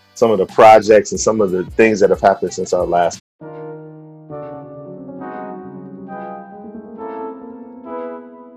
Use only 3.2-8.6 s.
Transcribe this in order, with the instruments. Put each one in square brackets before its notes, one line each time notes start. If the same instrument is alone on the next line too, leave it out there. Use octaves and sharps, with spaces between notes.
[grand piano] D#3 [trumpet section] D4 F4 A#4
[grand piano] D3 [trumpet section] F#4 A4 D5
[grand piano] C#3
C#3
C#3
F#3
C4
C#4
[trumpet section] G#3 B3 D#4 F#4 [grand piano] C4
[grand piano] G3
F#3
C#3
F#3
G3
G3
[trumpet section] F4 G#4 B4 D#5 G5
[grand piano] G#3
A3
A3
A#3
[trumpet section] A#3 C#4 E4 A4 [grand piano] C4
[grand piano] C4
A#3
B3
C4
C4
[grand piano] B3 [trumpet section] E4 G#4 B4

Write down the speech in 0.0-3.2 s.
some of the projects and some of the things that have happened since our last